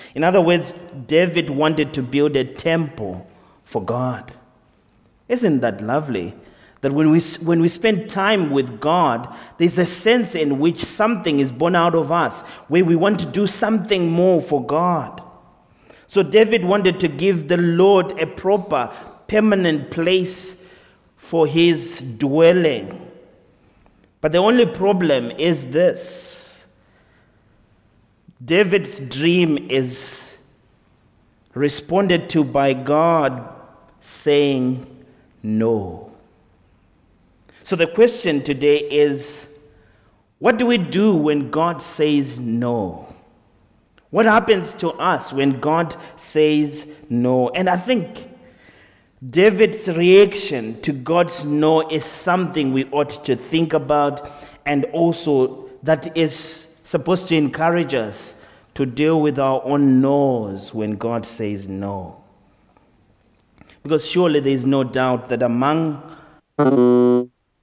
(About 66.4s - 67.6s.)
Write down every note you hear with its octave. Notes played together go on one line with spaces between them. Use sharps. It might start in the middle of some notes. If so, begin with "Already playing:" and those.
D3
C3
C#3
B2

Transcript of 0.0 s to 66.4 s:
In other words, David wanted to build a temple for God. Isn't that lovely? That when we, when we spend time with God, there's a sense in which something is born out of us, where we want to do something more for God. So David wanted to give the Lord a proper, permanent place for his dwelling. But the only problem is this David's dream is responded to by God saying no. So the question today is what do we do when God says no? What happens to us when God says no? And I think David's reaction to God's no is something we ought to think about and also that is supposed to encourage us to deal with our own no's when God says no. Because surely there is no doubt that among